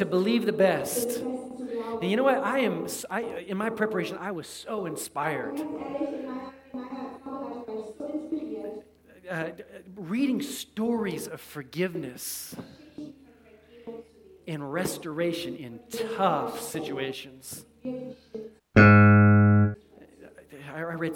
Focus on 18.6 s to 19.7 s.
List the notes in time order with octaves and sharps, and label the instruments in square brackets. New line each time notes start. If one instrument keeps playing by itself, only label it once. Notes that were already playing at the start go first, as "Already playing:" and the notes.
[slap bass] G#2